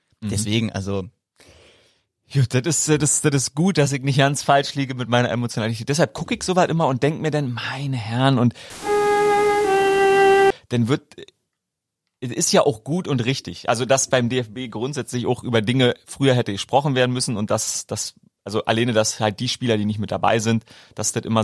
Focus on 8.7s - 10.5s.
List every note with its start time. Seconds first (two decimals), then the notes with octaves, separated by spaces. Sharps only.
8.85 G#4
9.68 G4